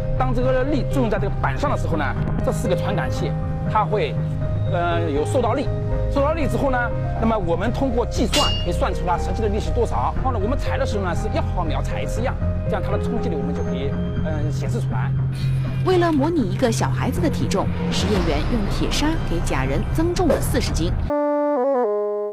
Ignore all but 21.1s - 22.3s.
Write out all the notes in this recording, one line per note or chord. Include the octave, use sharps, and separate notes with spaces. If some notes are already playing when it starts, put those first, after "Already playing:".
Already playing: D4
B3
C#4
B3
G#3